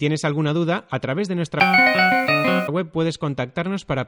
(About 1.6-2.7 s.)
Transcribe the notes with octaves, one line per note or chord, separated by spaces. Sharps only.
F#3 G5
C4 F#5
D#5
F#3 F#5
C4
D3 D#5
F#3 C4